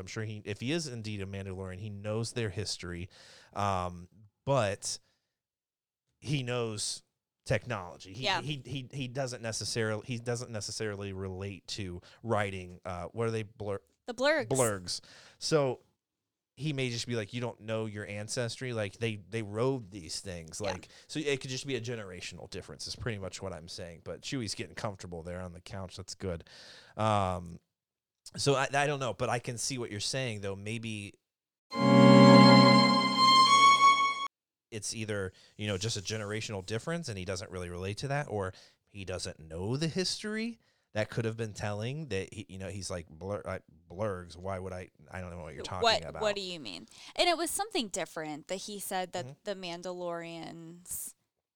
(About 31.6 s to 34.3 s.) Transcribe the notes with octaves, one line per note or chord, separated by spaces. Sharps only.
C3 G3 A#3 C#4 C6
C6
C#6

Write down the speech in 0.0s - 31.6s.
I'm sure he if he is indeed a Mandalorian, he knows their history. Um, but he knows technology. He, Yeah. he he he doesn't necessarily he doesn't necessarily relate to writing uh what are they blur the blurrgs blurrgs. So he may just be like, you don't know your ancestry. Like they they rode these things. Yeah. Like so it could just be a generational difference. Is pretty much what I'm saying. But Chewie's getting comfortable there on the couch. That's good. Um, so I, I don't know, but I can see what you're saying though. Maybe